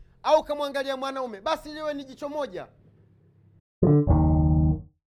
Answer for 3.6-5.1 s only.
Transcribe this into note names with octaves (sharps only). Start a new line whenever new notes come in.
D3 F3
F#1 D#2 D#3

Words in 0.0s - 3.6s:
au ukamwangalia mwanaume basi liwe ni jicho moja.